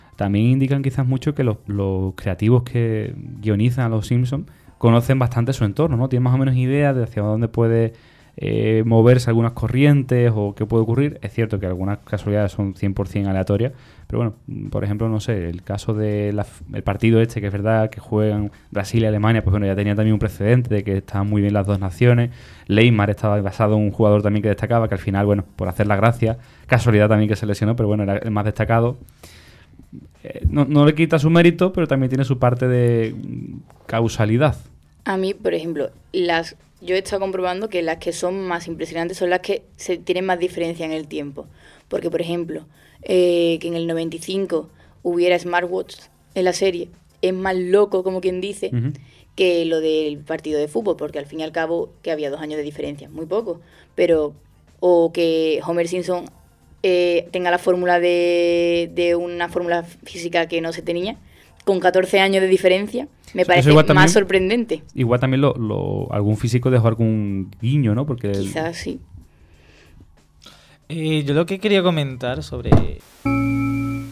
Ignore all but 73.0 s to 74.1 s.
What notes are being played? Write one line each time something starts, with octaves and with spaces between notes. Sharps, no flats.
A#1 A#2 C#4 E6 C#7 D7